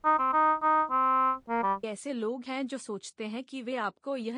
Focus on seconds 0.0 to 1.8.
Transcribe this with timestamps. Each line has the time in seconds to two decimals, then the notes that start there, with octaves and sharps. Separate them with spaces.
0.04 D#4
0.19 C4
0.33 D#4
0.62 D#4
0.91 C4
1.49 A#3
1.63 G3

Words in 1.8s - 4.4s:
ऐसे लोग हैं जो सोचते हैं कि वे आपको यह